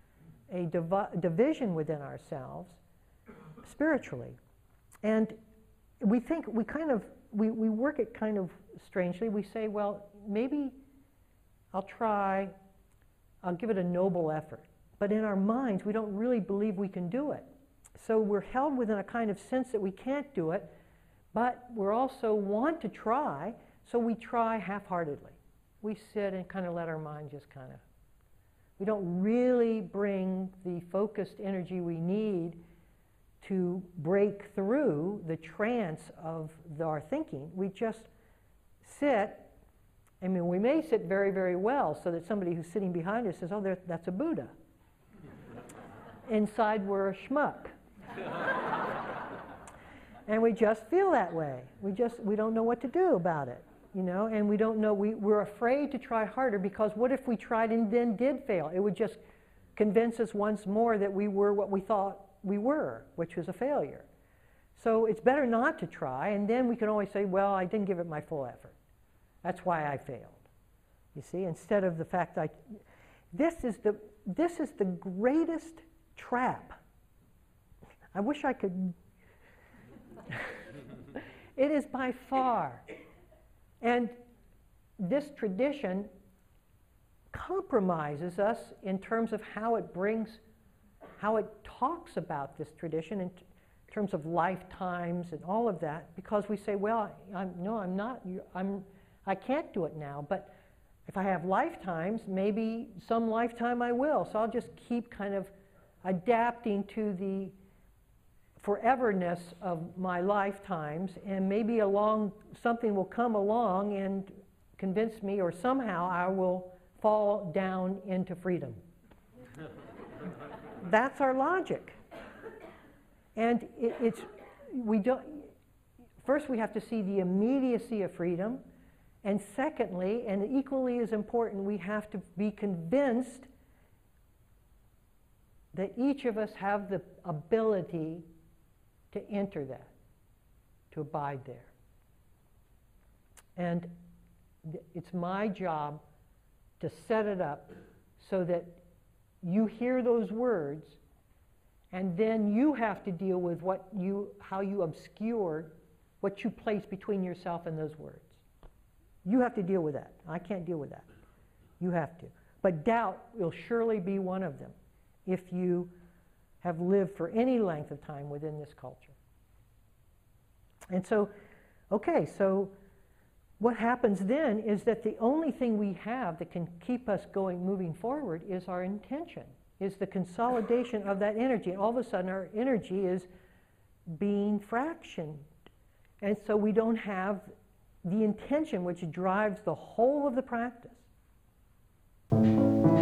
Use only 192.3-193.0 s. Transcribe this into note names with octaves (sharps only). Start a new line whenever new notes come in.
A2
C#4
E3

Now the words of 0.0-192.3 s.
a divi- division within ourselves spiritually. And we think, we kind of, we, we work it kind of strangely. We say, well, maybe I'll try, I'll give it a noble effort but in our minds, we don't really believe we can do it. So we're held within a kind of sense that we can't do it, but we also want to try, so we try half heartedly. We sit and kind of let our mind just kind of. We don't really bring the focused energy we need to break through the trance of the, our thinking. We just sit. I mean, we may sit very, very well so that somebody who's sitting behind us says, oh, that's a Buddha inside we're a schmuck. and we just feel that way. We just we don't know what to do about it, you know, and we don't know we, we're afraid to try harder because what if we tried and then did fail? It would just convince us once more that we were what we thought we were, which was a failure. So it's better not to try, and then we can always say, well, I didn't give it my full effort. That's why I failed. You see, instead of the fact I, this is the this is the greatest trap. I wish I could. it is by far. And this tradition compromises us in terms of how it brings, how it talks about this tradition in t- terms of lifetimes and all of that, because we say, well, I'm, no, I'm not, I'm, I can't do it now, but if I have lifetimes, maybe some lifetime I will. So I'll just keep kind of adapting to the foreverness of my lifetimes, and maybe along something will come along and convince me, or somehow I will fall down into freedom. That's our logic. And it, it's, we don't, first we have to see the immediacy of freedom. And secondly, and equally as important, we have to be convinced that each of us have the ability to enter that, to abide there. And it's my job to set it up so that you hear those words and then you have to deal with what you, how you obscure what you place between yourself and those words. You have to deal with that. I can't deal with that. You have to. But doubt will surely be one of them if you have lived for any length of time within this culture. And so, okay, so what happens then is that the only thing we have that can keep us going, moving forward, is our intention. is the consolidation of that energy. And all of a sudden, our energy is being fractioned. And so we don't have the intention which drives the whole of the practice.